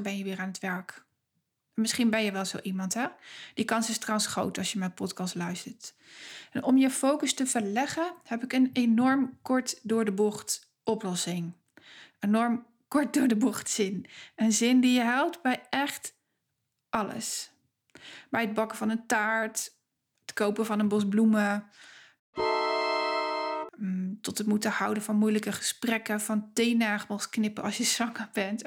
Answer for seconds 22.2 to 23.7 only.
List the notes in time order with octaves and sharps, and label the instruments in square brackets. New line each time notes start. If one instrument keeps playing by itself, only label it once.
[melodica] D#4 [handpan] F#4 A4 [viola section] E5 [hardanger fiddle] C6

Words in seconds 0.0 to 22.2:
ben je weer aan het werk. Misschien ben je wel zo iemand, hè? Die kans is trouwens groot als je mijn podcast luistert. En om je focus te verleggen, heb ik een enorm kort door de bocht oplossing. Enorm kort door de bocht zin. Een zin die je helpt bij echt alles. Bij het bakken van een taart, het kopen van een bos bloemen,